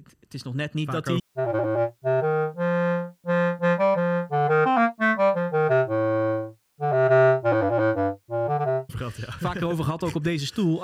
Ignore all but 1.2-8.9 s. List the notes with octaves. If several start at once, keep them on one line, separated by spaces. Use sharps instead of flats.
C3
A#2
A2
A#2
A2
A#2
C3
D#3
F3
F3
F3
G3
F3
D3
D#3
C4
A#3
A3
G3
F3
D#3
C3
A2
D3
C3
C3
A#2
A2
G2
A#2
A2
G2
A#2
D3
D3
C3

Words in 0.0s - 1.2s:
het is nog net niet Vaak dat hij...